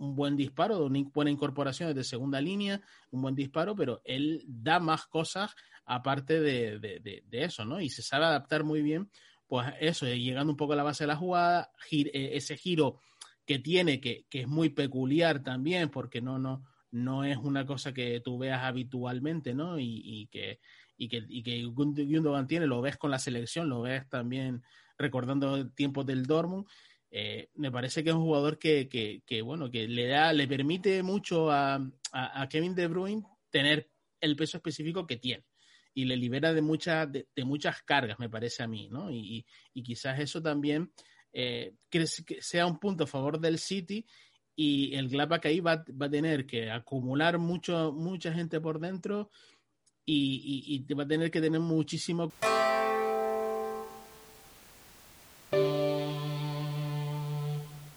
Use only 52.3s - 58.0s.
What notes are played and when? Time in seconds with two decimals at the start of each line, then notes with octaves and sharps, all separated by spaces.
52.42 A3 C4 G4
55.53 D3 G4 D5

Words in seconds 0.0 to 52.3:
un, buen disparo, una buena incorporación de segunda línea, un buen disparo, pero él da más cosas aparte de, de, de, de eso, ¿no? Y se sabe adaptar muy bien, pues eso, llegando un poco a la base de la jugada, gir, eh, ese giro que tiene, que, que es muy peculiar también, porque no, no, no es una cosa que tú veas habitualmente, ¿no? Y, y que y que, y que Gundogan tiene, lo ves con la selección, lo ves también recordando tiempos del Dortmund. Eh, me parece que es un jugador que, que, que, bueno, que le da, le permite mucho a, a, Kevin De Bruyne tener el peso específico que tiene y le libera de muchas, de, de muchas cargas, me parece a mí, ¿no? Y, y quizás eso también eh, que sea un punto a favor del City y el Gladbach ahí va, va a tener que acumular mucho, mucha gente por dentro, y, y, va a tener que tener muchísimo